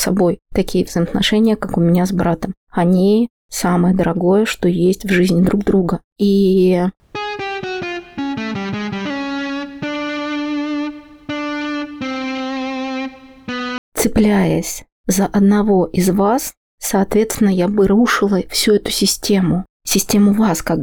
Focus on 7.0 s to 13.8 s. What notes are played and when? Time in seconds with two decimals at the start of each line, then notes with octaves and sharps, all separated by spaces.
7.15 G#4
7.39 G4
7.64 F#4
7.83 F4
8.18 C#4
8.37 A3
8.55 G3
8.74 G#3
8.92 G3
9.05 D4
9.10 C#4
9.83 D4
11.29 D4
12.01 C4
13.49 B3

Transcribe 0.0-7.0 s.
собой, такие взаимоотношения, как у меня с братом. Они самое дорогое, что есть в жизни друг друга. И